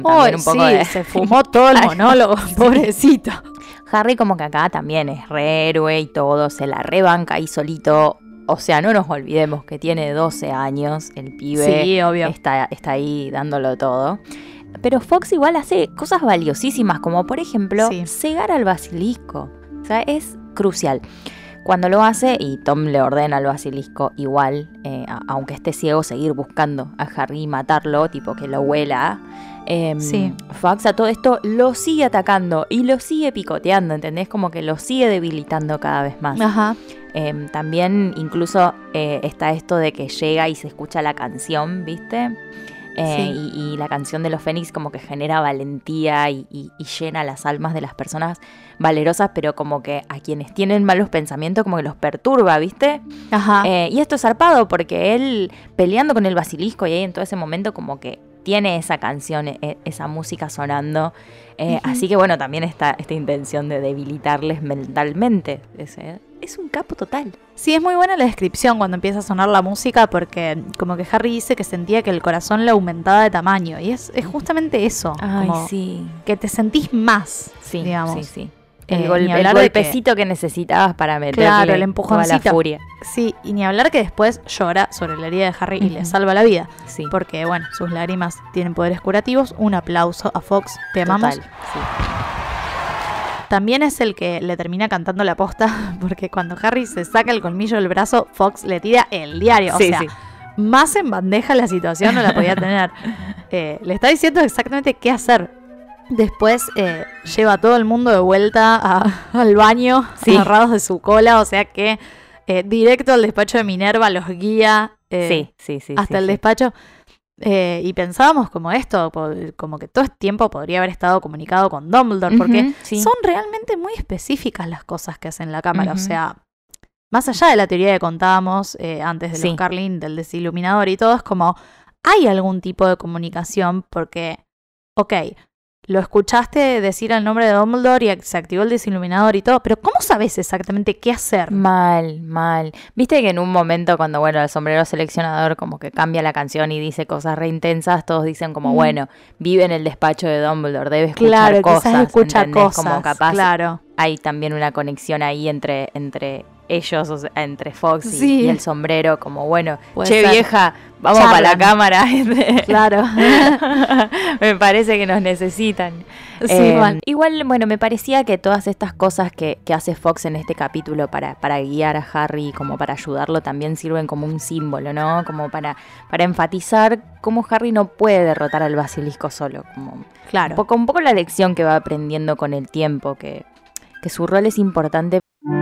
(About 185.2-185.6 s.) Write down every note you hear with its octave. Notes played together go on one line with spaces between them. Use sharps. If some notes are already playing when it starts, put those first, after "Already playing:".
D3 G3 D4 F4